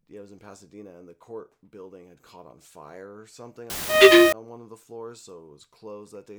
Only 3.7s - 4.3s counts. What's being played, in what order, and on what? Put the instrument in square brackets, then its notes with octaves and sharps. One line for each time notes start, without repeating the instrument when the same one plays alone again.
[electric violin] D#5
[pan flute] G4
F4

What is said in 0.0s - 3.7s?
Yeah, it was in Pasadena, and the court building had caught on fire or something